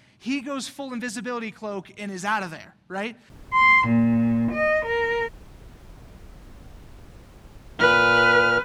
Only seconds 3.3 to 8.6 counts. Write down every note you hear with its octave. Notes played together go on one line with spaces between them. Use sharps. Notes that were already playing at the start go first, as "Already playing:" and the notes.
C6
A#2
D#5
A#4
A#2 B4 F6